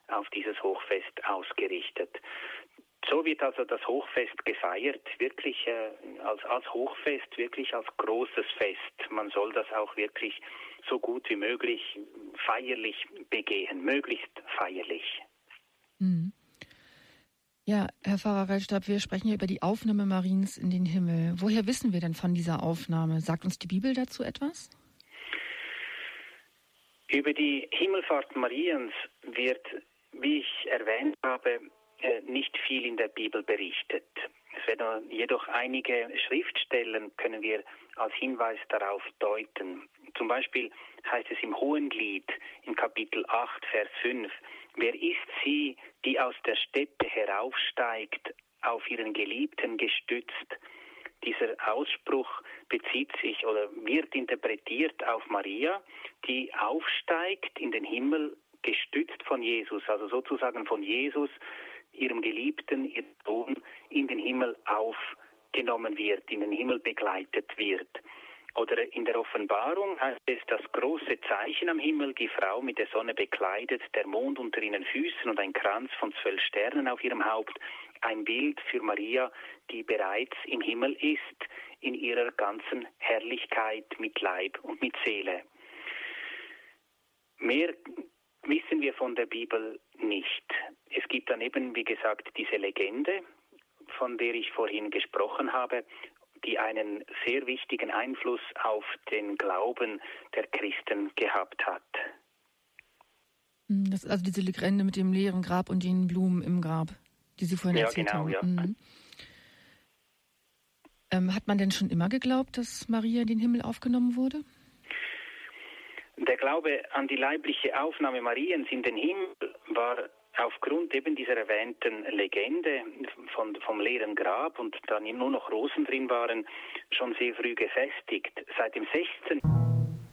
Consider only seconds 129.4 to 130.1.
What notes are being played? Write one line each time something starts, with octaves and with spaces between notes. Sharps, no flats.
A#2 D#3 E3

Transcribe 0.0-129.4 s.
auf dieses Hochfest ausgerichtet. So wird also das Hochfest gefeiert, wirklich äh, als, als Hochfest, wirklich als großes Fest. Man soll das auch wirklich so gut wie möglich feierlich begehen, möglichst feierlich. Mhm. Ja, Herr Pfarrer Reitstab, wir sprechen hier über die Aufnahme Mariens in den Himmel. Woher wissen wir denn von dieser Aufnahme? Sagt uns die Bibel dazu etwas? Über die Himmelfahrt Mariens wird, wie ich erwähnt habe, nicht viel in der Bibel berichtet. Es werden jedoch einige Schriftstellen können wir als Hinweis darauf deuten. Zum Beispiel heißt es im Hohenglied in Kapitel 8, Vers 5, Wer ist sie, die aus der Steppe heraufsteigt, auf ihren Geliebten gestützt? Dieser Ausspruch bezieht sich oder wird interpretiert auf Maria, die aufsteigt in den Himmel gestützt von Jesus, also sozusagen von Jesus ihrem Geliebten, ihrem Sohn in den Himmel aufgenommen wird, in den Himmel begleitet wird. Oder in der Offenbarung heißt es das große Zeichen am Himmel, die Frau mit der Sonne bekleidet, der Mond unter ihren Füßen und ein Kranz von zwölf Sternen auf ihrem Haupt. Ein Bild für Maria, die bereits im Himmel ist, in ihrer ganzen Herrlichkeit mit Leib und mit Seele. Mehr wissen wir von der Bibel nicht. Es gibt dann eben, wie gesagt, diese Legende, von der ich vorhin gesprochen habe, die einen sehr wichtigen Einfluss auf den Glauben der Christen gehabt hat. Hm, das ist also diese Legende mit dem leeren Grab und den Blumen im Grab, die Sie vorhin ja, erzählt genau, haben. Ja. Mhm. Ähm, hat man denn schon immer geglaubt, dass Maria in den Himmel aufgenommen wurde? Der Glaube an die leibliche Aufnahme Mariens in den Himmel war aufgrund eben dieser erwähnten Legende von, vom leeren Grab und da nur noch Rosen drin waren, schon sehr früh gefestigt. Seit dem 16.